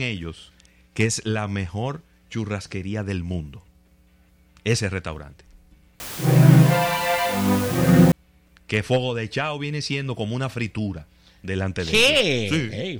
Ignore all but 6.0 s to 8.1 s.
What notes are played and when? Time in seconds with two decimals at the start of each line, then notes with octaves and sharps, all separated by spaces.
6.15 C3 D#3 E3 F#3
6.58 C5 F5 A5 B5 D6
7.24 G2 B3
7.64 D#2 B2 F3 F#3 C4